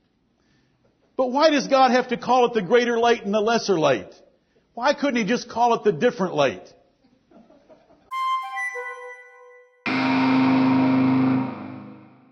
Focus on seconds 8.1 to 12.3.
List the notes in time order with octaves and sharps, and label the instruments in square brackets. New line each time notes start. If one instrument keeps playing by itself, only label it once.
[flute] C6
G5
B6
B4
[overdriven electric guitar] G#2 C3